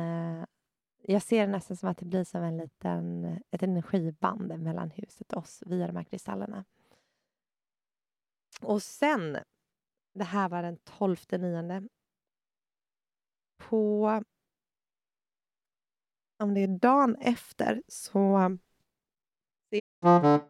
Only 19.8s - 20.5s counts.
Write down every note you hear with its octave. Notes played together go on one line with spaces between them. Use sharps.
F3
D3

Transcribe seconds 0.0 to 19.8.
Eh, jag ser det nästan som att det blir som en liten, ett energiband mellan huset och oss via de här kristallerna. Och sen, det här var den 12 nionde. På om det är dagen efter så ser